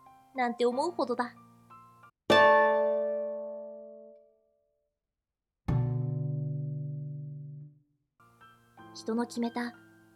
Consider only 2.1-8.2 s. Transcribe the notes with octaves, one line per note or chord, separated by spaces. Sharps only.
A3 D5 A5
B2 D3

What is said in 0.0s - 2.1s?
なんて思うほどだ。